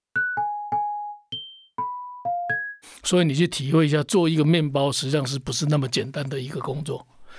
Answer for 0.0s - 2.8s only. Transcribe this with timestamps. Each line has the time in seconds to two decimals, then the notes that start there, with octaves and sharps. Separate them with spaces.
0.16 F#6
0.37 G#5
0.72 G#5
1.32 G7
1.78 B5
2.25 F5
2.50 G#6